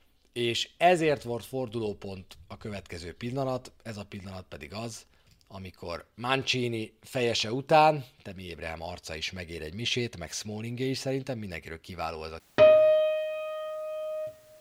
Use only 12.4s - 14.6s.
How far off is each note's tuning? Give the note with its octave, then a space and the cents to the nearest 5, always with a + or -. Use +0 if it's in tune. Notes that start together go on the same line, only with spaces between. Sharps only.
D#5 -5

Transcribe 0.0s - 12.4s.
és ezért volt fordulópont a következő pillanat, ez a pillanat pedig az, amikor Mancini fejese után, mi Ébrahim arca is megér egy misét, meg Smallingé is szerintem, mindenkiről kiváló ez a